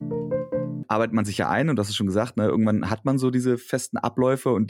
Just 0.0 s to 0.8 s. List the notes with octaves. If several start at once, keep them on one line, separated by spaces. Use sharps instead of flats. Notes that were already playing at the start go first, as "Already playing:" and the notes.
Already playing: C3 E3 A3 D4
A#4
C5
C3 E3 A3 D4 C5